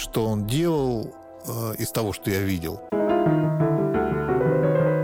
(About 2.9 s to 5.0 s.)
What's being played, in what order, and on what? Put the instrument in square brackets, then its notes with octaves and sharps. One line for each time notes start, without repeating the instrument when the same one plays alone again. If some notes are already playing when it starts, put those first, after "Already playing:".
[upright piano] G#3 [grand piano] E4
[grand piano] D#4
[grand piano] E4 [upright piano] F4
[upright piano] D#3 [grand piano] D#4
[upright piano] D#3
[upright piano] D3 [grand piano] E4
[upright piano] G3
D2
D3
[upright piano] C3 [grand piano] F#4
[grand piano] B4
[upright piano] D#3
[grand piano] C5
[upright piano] D#3 [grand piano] C#5
[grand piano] C5
[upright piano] D#3
[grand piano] B4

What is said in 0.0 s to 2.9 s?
что он делал э, из того, что я видел.